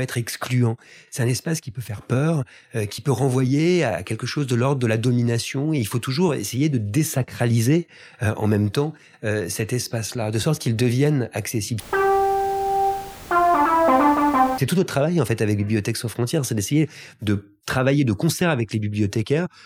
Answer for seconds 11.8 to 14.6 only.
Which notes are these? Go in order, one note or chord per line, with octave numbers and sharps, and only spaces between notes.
G4
F4
D4
E4
C4
D4
D4
C4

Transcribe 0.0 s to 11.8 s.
être excluant, c'est un espace qui peut faire peur, euh, qui peut renvoyer à quelque chose de l'ordre de la domination. Et il faut toujours essayer de désacraliser euh, en même temps cet espace-là, de sorte qu'il devienne accessible.